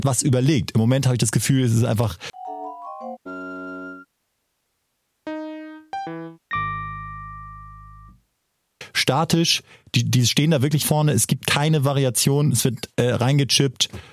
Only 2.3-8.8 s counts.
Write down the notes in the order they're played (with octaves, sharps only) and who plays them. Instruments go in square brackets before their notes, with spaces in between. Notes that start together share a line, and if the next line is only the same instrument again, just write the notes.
[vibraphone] F#5 G5
D4 A4 E5 F#5 A#5
F5 B5
D#5 G5 C6 C#6
A#3 C5 F5 F#5
[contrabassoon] F#2 [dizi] F6
[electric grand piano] D#4
G5
E3
[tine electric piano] G#1 D6 A#6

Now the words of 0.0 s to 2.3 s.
was überlegt. Im Moment habe ich das Gefühl, es ist einfach